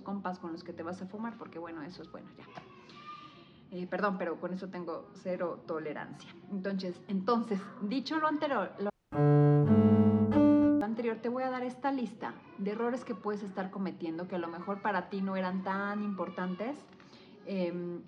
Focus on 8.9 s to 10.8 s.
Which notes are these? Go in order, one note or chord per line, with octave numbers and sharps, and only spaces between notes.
D3
G#2 A3
D4